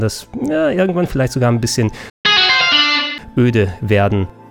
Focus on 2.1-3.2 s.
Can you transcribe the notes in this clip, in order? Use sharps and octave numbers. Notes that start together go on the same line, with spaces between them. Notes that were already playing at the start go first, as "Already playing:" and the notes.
G#4
F#4
C5
F5
D4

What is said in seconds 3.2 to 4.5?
öde werden.